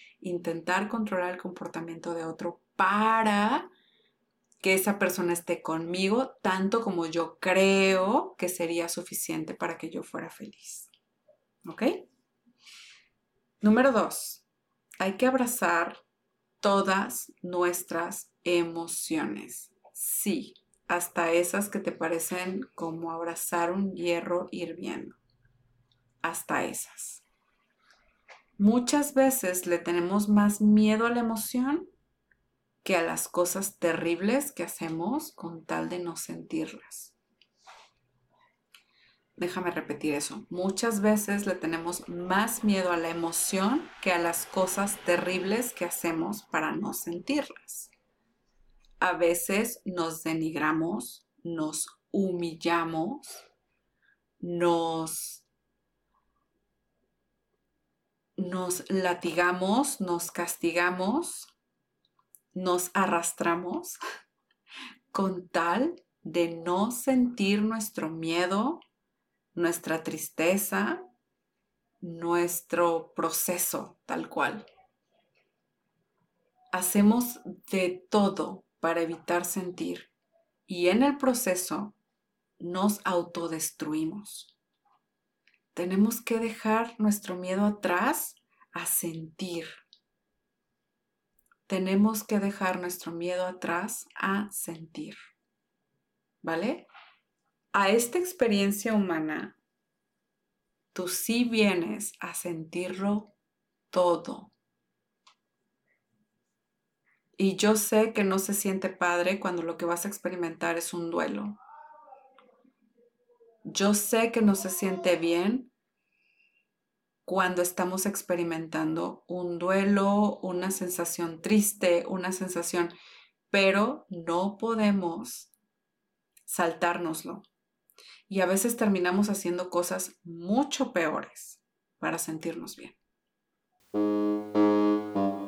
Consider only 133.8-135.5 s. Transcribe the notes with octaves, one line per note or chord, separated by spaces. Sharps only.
G#2
G#2
G2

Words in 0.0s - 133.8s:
intentar controlar el comportamiento de otro para que esa persona esté conmigo tanto como yo creo que sería suficiente para que yo fuera feliz. ¿Ok? Número dos, hay que abrazar todas nuestras emociones. Sí, hasta esas que te parecen como abrazar un hierro hirviendo hasta esas. Muchas veces le tenemos más miedo a la emoción que a las cosas terribles que hacemos con tal de no sentirlas. Déjame repetir eso. Muchas veces le tenemos más miedo a la emoción que a las cosas terribles que hacemos para no sentirlas. A veces nos denigramos, nos humillamos, nos nos latigamos, nos castigamos, nos arrastramos con tal de no sentir nuestro miedo, nuestra tristeza, nuestro proceso tal cual. Hacemos de todo para evitar sentir y en el proceso nos autodestruimos. Tenemos que dejar nuestro miedo atrás a sentir. Tenemos que dejar nuestro miedo atrás a sentir. ¿Vale? A esta experiencia humana, tú sí vienes a sentirlo todo. Y yo sé que no se siente padre cuando lo que vas a experimentar es un duelo. Yo sé que no se siente bien cuando estamos experimentando un duelo, una sensación triste, una sensación, pero no podemos saltárnoslo. Y a veces terminamos haciendo cosas mucho peores para sentirnos bien.